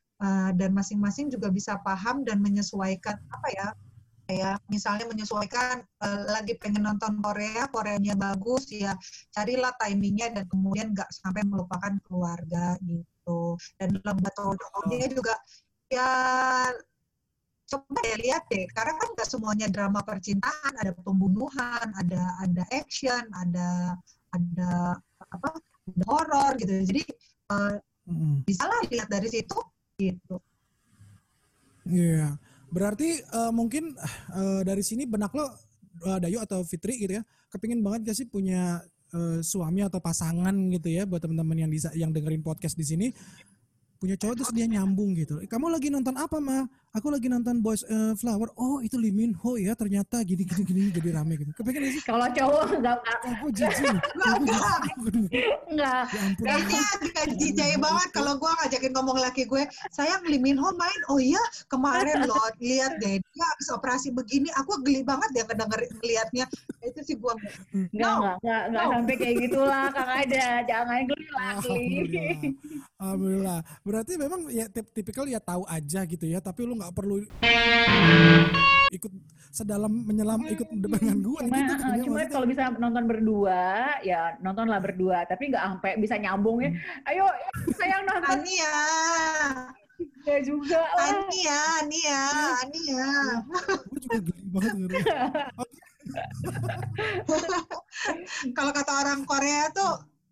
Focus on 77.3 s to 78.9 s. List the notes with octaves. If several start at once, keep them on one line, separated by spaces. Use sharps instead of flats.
A#3
F3 G#3
D3 E3
C#5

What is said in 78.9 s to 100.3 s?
ikut sedalam menyelam hmm, ikut dengan gue cuma, gitu uh, cuma kalau bisa nonton berdua ya nontonlah berdua tapi nggak sampai bisa nyambung ya. Hmm. ayo sayang nonton. Ania. Ya juga lah. Ania Ania Ania. Gue juga geli banget kalau kata orang Korea tuh